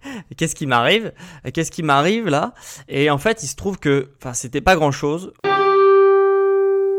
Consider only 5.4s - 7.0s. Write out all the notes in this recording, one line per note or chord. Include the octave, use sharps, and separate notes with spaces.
G4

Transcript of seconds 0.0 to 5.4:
qu'est-ce qui m'arrive? Qu'est-ce qui m'arrive là? Et en fait, il se trouve que, enfin, c'était pas grand-chose.